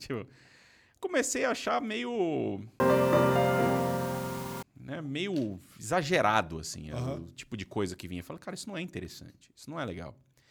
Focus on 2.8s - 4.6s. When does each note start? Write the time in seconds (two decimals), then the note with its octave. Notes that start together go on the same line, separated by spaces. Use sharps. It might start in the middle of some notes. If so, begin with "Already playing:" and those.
Already playing: F2 C3 G3 A#3 C5
2.90 D5
3.13 F2 C3 G3 A#3 D5
3.35 F5
3.59 F2 C3 G3 A#3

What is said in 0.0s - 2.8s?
Tipo, comecei a achar meio.